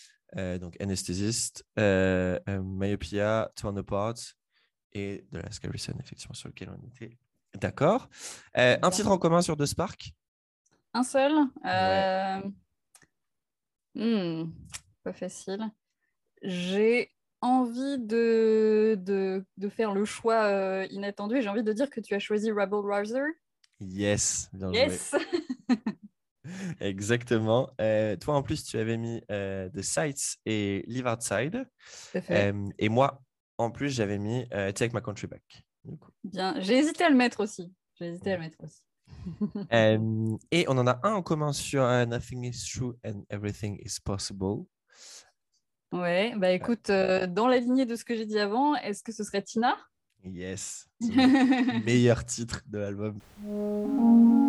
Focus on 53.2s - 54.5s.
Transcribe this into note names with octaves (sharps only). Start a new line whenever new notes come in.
G#3
C#4
A#3
C#4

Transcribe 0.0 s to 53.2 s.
donc Anesthesist, euh, euh, Myopia, Torn Apart et The Last Garrison, effectivement, sur lequel on était. D'accord. Euh, un titre en commun sur The Spark? Un seul? Euh, hmm, Pas facile. J'ai envie de, de, de faire le choix euh, inattendu et j'ai envie de dire que tu as choisi Rebel Rouser. Yes, bien joué. Exactement. Euh, toi, en plus, tu avais mis euh, The Sights et Live Outside. Tout à fait. Euh, et moi, en plus, j'avais mis Take My Country Back. du coup. Bien, j'ai hésité à le mettre aussi. J'ai hésité à le mettre aussi. Et on en a un en commun sur Nothing is True and Everything is Possible. Ouais, bah écoute, dans la lignée de ce que j'ai dit avant, est-ce que ce serait Tina? Yes. Le meilleur titre de l'album.